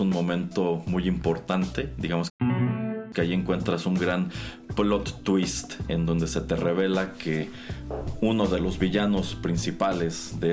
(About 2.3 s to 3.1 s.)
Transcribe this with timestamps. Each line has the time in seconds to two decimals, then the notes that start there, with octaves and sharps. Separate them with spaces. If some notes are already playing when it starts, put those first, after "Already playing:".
2.41 B2
2.50 F#3
2.58 B2
2.67 A3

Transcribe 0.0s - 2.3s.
un momento muy importante. Digamos